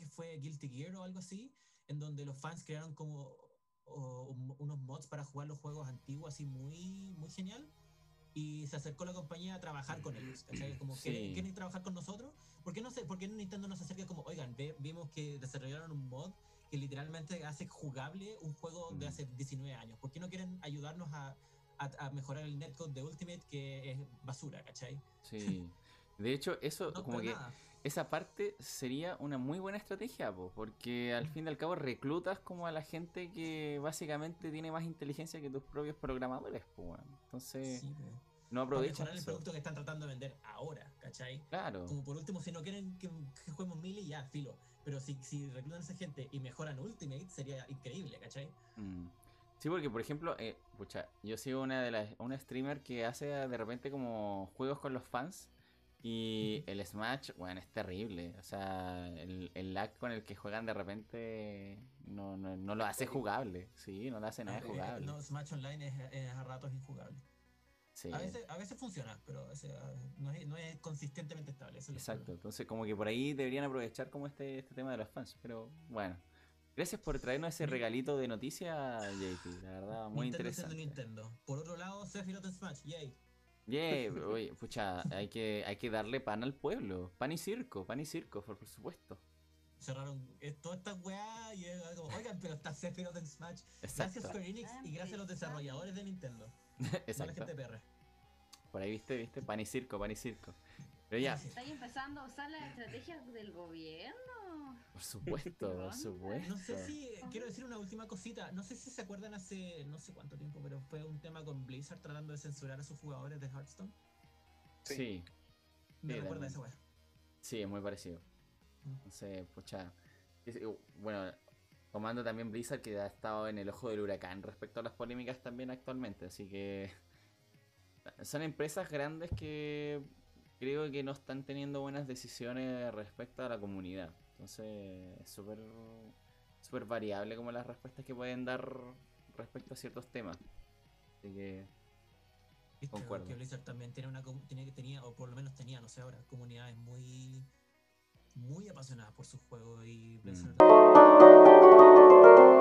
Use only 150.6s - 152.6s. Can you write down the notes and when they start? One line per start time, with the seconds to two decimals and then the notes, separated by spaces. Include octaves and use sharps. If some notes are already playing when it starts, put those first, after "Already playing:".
Already playing: F#3 D#4 C5 D#5
150.69 A3
150.95 D4 D#4 D5
151.20 F#3 D#4 D#5
151.45 D4 G4 G5
151.62 F#4 F#5
151.72 A3
151.79 D#4 D#5
151.96 A3 D5
152.10 C5
152.22 A3 A#4
152.37 C4 C5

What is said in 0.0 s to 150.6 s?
que fue Guilty Gear o algo así, en donde los fans crearon como o, un- unos mods para jugar los juegos antiguos así muy, muy genial. Y se acercó la compañía a trabajar con ellos. ¿cachai? Como, Sí. ¿quieren, quieren trabajar con nosotros? ¿Por qué, no sé, ¿Por qué Nintendo nos acerca como, oigan, ve- vimos que desarrollaron un mod que literalmente hace jugable un juego de Mm. hace 19 años? ¿Por qué no quieren ayudarnos a, a- a mejorar el netcode de Ultimate que es basura, ¿cachai? Sí. De hecho, eso No, como que nada. esa parte sería una muy buena estrategia, po, porque al fin y al cabo reclutas como a la gente que básicamente tiene más inteligencia que tus propios programadores, po, weón. Entonces, Sí. No Para aprovechan mejorar el eso. producto que están tratando de vender ahora, ¿cachai? Claro. Como por último, si no quieren que, que juguemos Melee, ya, filo. Pero si, si reclutan a esa gente y mejoran Ultimate, sería increíble, ¿cachai? Mm. Sí, porque por ejemplo, eh, pucha, yo sigo una de las, una streamer que hace de repente como juegos con los fans y el Smash, bueno, es terrible. O sea, el, el lag con el que juegan de repente no, no, no lo hace jugable. Sí, no lo hace nada Eh, jugable. No, Smash Online es, es a ratos injugable. Sí. A, veces, a veces funciona, pero a veces, a veces no, es, no es consistentemente estable. Exacto, entonces como que por ahí deberían aprovechar como este, este tema de los fans, pero bueno. Gracias por traernos ese regalito de noticias, JP, la verdad, muy Nintendo interesante. Nintendo. Por otro lado, Sephiroth Smash, yay. Yay, oye, pucha, hay que, hay que darle pan al pueblo, pan y circo, pan y circo, por, por supuesto. Cerraron eh, todas estas weas y como, oigan, pero está Sephiroth en Smash. Gracias Square Enix y gracias a los desarrolladores de Nintendo. No a la exacto. gente de PR. Por ahí viste, viste, pan y circo, pan y circo. Pero ya. ¿Estáis empezando a usar las estrategias del gobierno? por supuesto, por supuesto. No sé si, quiero decir una última cosita, no sé si se acuerdan hace no sé cuánto tiempo, pero fue un tema con Blizzard tratando de censurar a sus jugadores de Hearthstone. Sí, Me Sí, recuerda esa wea. sí, es muy parecido. Entonces, pucha, es- bueno, tomando también Blizzard que ha estado en el ojo del huracán respecto a las polémicas también actualmente, así que son empresas grandes que creo que no están teniendo buenas decisiones respecto a la comunidad. Entonces, es súper súper variable como las respuestas que pueden dar respecto a ciertos temas. Así que, Concuerdo. Que Blizzard también tiene una tiene, tenía, o por lo menos tenía, no sé ahora, comunidades muy muy apasionadas por sus juegos y Blizzard Mm.